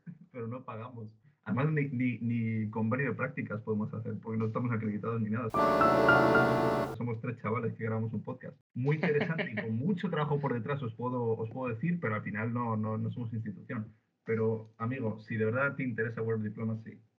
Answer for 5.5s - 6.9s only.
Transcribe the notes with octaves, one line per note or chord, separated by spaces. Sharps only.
D#2 C#3 F#3 A3 D4 D6
E6
F6
F6